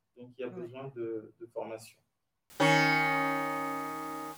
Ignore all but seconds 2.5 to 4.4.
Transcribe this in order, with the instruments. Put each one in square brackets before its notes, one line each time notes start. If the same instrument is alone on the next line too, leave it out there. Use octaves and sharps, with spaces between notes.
[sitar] D#3 C#4